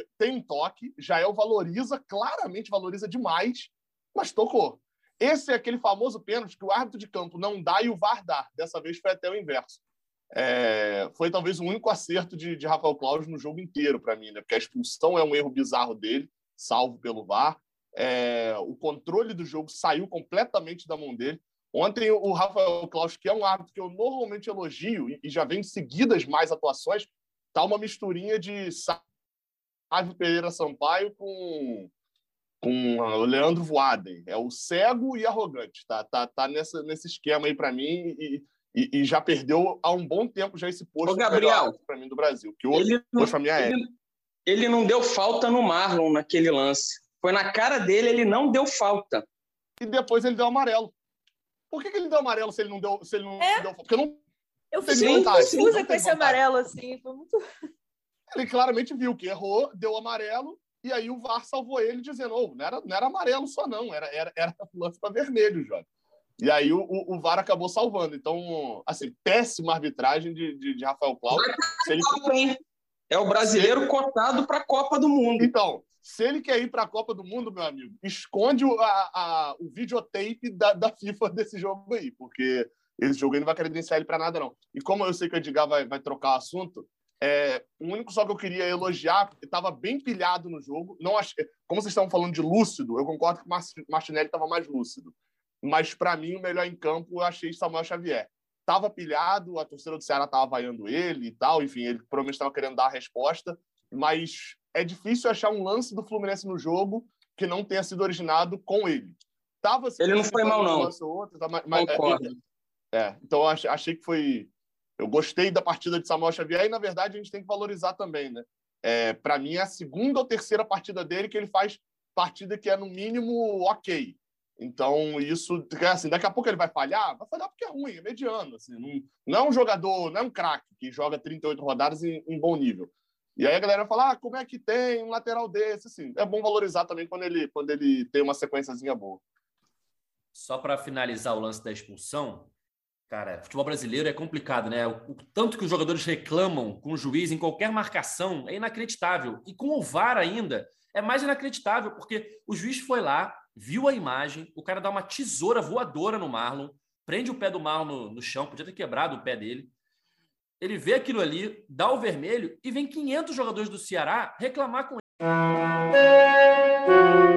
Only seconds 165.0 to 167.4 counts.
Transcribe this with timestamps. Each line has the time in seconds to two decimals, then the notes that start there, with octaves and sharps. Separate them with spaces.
165.22 E3
165.57 E3
165.93 C#4 C#5
166.87 F3 F#4